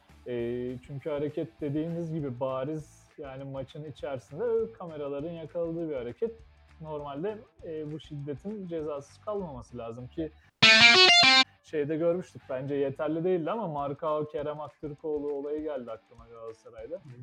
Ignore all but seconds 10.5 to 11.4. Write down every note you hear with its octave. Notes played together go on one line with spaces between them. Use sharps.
A3
A#3
F#4
F5
C4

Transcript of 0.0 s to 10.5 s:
Ee, çünkü hareket dediğiniz gibi bariz yani maçın içerisinde kameraların yakaladığı bir hareket. Normalde e, bu şiddetin cezasız kalmaması lazım ki